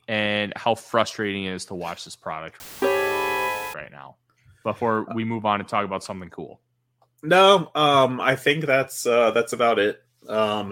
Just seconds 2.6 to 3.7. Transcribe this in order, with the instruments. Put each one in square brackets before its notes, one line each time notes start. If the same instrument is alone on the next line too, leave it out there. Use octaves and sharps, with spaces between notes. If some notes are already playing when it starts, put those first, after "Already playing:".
[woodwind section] G#2 B5 [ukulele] G4 C#5 [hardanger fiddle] A4 G#5